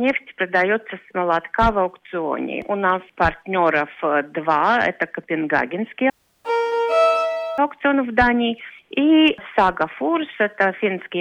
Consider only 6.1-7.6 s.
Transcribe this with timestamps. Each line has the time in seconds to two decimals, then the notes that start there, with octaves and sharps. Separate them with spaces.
6.46 A#4
6.88 E5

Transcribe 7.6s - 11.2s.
аукцион в Дании и Сага Фурс, это финский